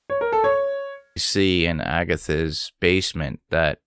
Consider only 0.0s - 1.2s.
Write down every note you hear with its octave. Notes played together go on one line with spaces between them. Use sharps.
C#5
A#4
A4
C#5